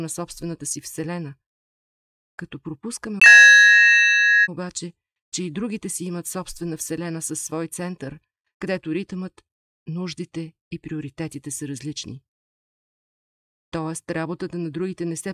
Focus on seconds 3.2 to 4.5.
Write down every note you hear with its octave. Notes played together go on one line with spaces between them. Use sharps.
G#6 A#6 E7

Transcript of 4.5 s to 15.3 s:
обаче, че и другите си имат собствена вселена със свой център, където ритъмът, нуждите и приоритетите са различни. Тоест, работата на другите не се